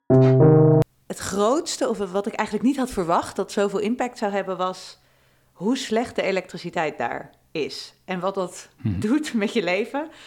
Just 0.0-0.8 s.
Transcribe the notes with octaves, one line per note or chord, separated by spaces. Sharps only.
C3
D#3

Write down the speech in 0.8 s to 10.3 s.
het grootste, of wat ik eigenlijk niet had verwacht dat zoveel impact zou hebben, was hoe slecht de elektriciteit daar is. En wat dat Mhm. doet met je leven